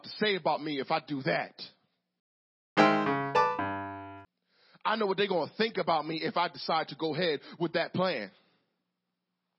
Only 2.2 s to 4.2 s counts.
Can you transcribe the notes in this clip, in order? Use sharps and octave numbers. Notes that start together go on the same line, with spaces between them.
D#3 G#3 C5 E5 G5 F6
C#3
B4 A5 D6
G2